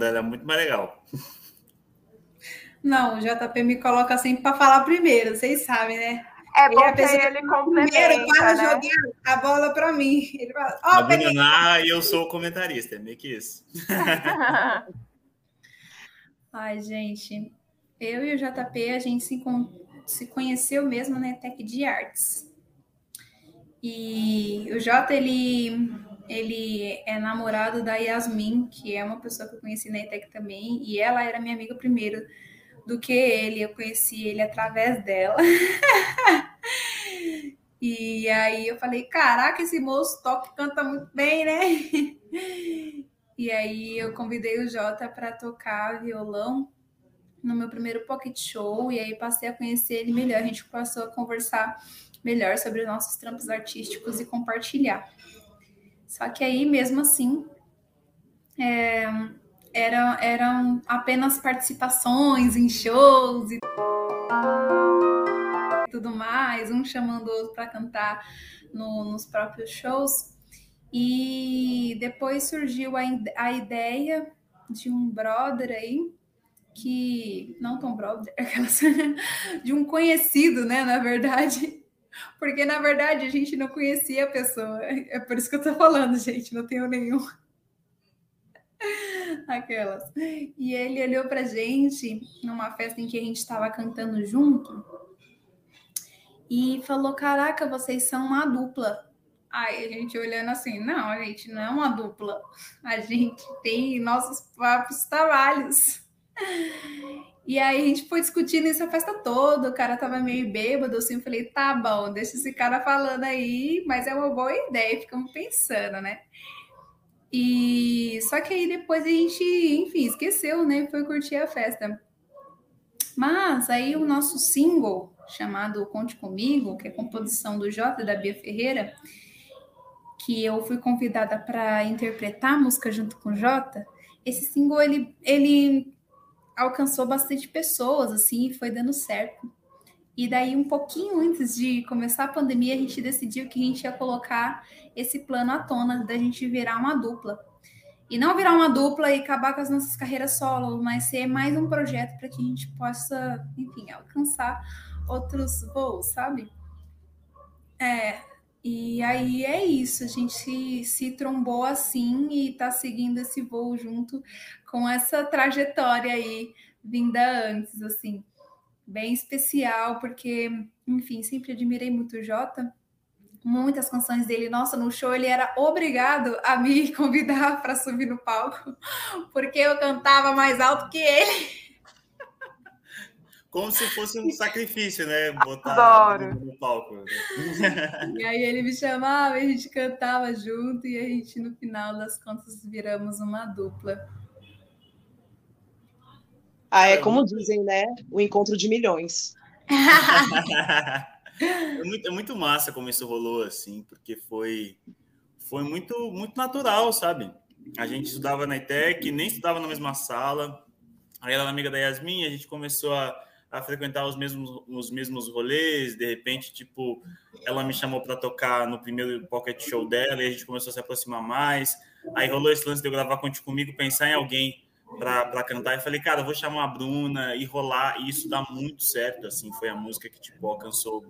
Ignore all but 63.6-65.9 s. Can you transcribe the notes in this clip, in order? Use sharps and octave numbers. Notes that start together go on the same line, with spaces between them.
D5
G#3
D6
A#3
C4
F4
D#5
G4
A5
E5